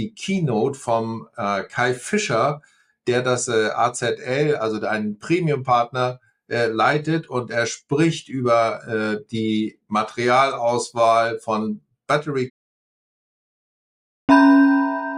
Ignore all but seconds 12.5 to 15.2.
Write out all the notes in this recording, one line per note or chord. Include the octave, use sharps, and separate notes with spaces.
C#4 E5 A#5 B5 G6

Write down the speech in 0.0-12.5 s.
die Keynote vom äh, Kai Fischer, der das äh, AZL, also einen Premium-Partner, äh, leitet und er spricht über äh, die Materialauswahl von Battery